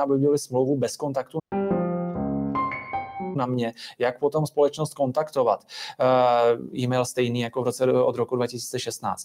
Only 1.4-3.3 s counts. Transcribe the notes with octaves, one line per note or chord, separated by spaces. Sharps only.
G3
F3
C#2
C6
C#7
G5
F#3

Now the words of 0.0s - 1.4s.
aby byly smlouvu bez kontaktu